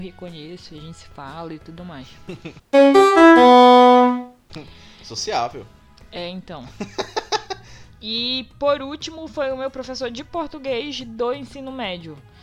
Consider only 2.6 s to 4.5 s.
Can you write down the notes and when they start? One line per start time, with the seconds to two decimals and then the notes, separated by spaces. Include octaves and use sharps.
2.74 C#4
2.95 G4
3.17 E4
3.37 B3